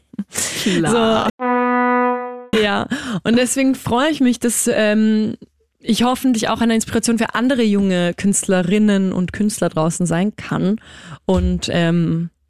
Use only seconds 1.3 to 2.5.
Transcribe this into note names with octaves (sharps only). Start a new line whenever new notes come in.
B3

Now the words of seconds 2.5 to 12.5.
so, ja. Und deswegen freue ich mich, dass ähm, ich hoffentlich auch eine Inspiration für andere junge Künstlerinnen und Künstler draußen sein kann. Und ähm,